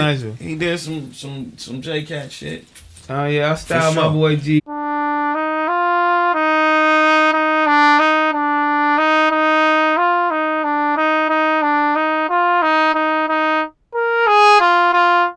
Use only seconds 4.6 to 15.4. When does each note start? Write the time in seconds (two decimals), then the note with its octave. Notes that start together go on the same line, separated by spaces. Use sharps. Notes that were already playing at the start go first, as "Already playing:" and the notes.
4.69 D4
5.35 D#4
5.68 F4
6.35 D#4
7.33 D#4
7.66 D4
7.99 D#4
8.33 D4
8.98 D#4
9.31 D#4
9.97 F4
10.31 D#4
10.64 D4
10.97 D#4
11.29 D#4
11.62 D4
11.96 D#4
12.29 F4
12.62 D#4
12.94 D#4
13.28 D#4
13.94 A#4
14.27 G#4
14.60 F4
14.93 F4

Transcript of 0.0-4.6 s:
Nigel. He did some some some J Cat shit. Oh yeah, I styled For my boy G.